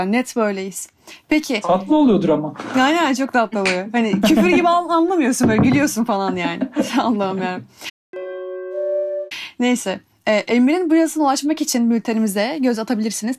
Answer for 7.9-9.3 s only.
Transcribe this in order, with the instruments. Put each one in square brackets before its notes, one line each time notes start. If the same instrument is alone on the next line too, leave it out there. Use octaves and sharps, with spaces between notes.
[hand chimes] F#4 C#5
[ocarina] D5